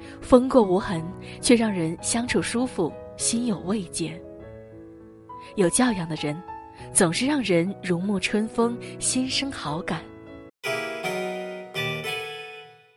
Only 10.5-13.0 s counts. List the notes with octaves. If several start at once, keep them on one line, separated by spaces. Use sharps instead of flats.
A#3 E4 G4 G#4 A#4 B4
F#3 B3 D#4 A#4 G5 A#5
D#2 G4 B4 A5 D6
A4 B4 F#5 G#5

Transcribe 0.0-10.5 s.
风过无痕，却让人相处舒服。心有慰藉。有教养的人，总是让人如沐春风，心生好感；